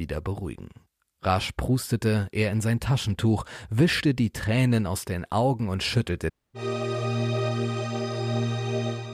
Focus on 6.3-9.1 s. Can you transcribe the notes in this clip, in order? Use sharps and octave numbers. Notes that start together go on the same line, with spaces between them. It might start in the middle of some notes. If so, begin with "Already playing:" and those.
A#2 G4 D#5 D#6